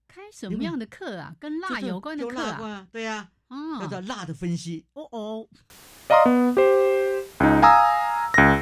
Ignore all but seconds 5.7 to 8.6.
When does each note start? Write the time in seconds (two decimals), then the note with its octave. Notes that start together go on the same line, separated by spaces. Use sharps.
6.10 D5 D#5 F5 A#5 C6 D#6
6.26 B3
6.57 G4 C5
7.40 C#2 D#4
7.62 F5 G#5 A#5 D#6 E6
8.34 C#2 A#6